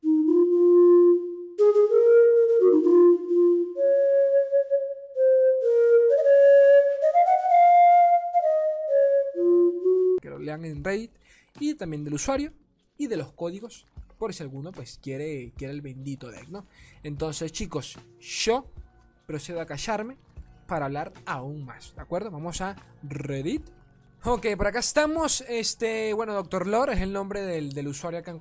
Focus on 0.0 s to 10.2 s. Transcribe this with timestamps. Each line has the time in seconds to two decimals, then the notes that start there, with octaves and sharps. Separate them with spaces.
0.04 D#4
0.27 F4
0.51 F4
1.59 G#4
1.74 G#4
1.90 A#4
2.36 A#4
2.49 A#4
2.60 F#4
2.72 D#4
2.83 F4
3.29 F4
3.77 C#5
5.16 C5
5.62 A#4
6.10 C#5
6.17 D#5
6.24 C#5
7.02 D#5
7.13 F5
7.26 F#5
7.38 F#5
7.49 F5
8.34 F5
8.42 D#5
8.89 C#5
9.36 F4
9.82 F#4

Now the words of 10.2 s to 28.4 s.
que lo lean en Reddit. Y también del usuario y de los códigos por si alguno pues quiere, quiere el bendito deck, ¿no? Entonces chicos, yo procedo a callarme para hablar aún más, ¿de acuerdo? Vamos a Reddit. Ok, por acá estamos, este, bueno, Doctor Lore es el nombre del, usuario acá en